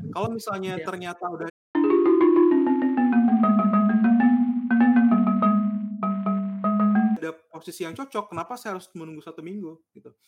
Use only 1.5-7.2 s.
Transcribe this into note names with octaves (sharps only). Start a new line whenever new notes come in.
D4 E4
G#4
F4 G4
E4 F#4
D#4 F4
D#4 F4
C#4
C4
C4
B3
A#3
A3
G#3
G3
G#3
A3
A#3
B3
A#3
B3
A#3
G3
G3
G#3
G3
G3
G#3
G#3
A3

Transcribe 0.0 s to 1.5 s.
Kalau misalnya ya. ternyata udah